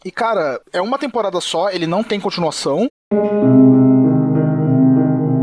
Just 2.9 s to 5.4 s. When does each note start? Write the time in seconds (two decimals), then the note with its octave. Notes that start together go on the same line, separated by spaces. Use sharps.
3.11 G#3
3.42 C3
3.73 C3
4.04 D#3
4.35 D#3
4.65 C3
4.96 D#3
5.27 C3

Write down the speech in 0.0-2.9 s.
E cara, é uma temporada só, ele não tem continuação.